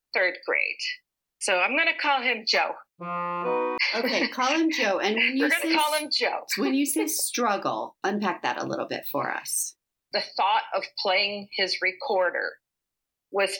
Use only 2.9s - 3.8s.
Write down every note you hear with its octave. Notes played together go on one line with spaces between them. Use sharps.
F3
B3 D#4 F#4 B4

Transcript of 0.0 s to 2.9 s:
third grade. So I'm going to call him Joe.